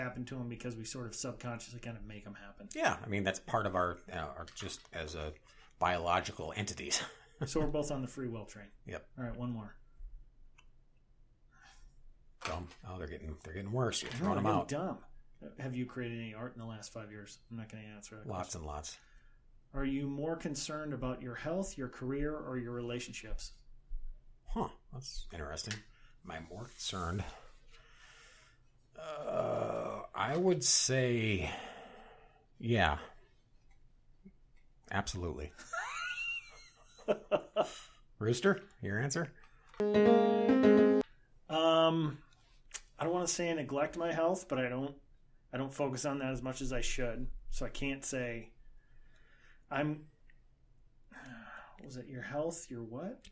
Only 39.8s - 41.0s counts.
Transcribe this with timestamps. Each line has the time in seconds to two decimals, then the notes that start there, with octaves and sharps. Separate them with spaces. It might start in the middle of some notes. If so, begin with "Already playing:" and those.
Already playing: G#3
39.94 G#3
40.05 A#3
40.49 C4
40.63 G#3
40.77 G#3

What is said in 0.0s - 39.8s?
happen to them because we sort of subconsciously kind of make them happen. Yeah, I mean that's part of our, uh, our just as a biological entities. So we're both on the free will train. yep. All right, one more. Dumb. Oh, they're getting they're getting worse. You're throwing them out. Dumb. Have you created any art in the last five years? I'm not going to answer that. Lots question. and lots. Are you more concerned about your health, your career, or your relationships? Huh. That's interesting. Am I more concerned? Uh, I would say, yeah. Absolutely. Rooster, your answer?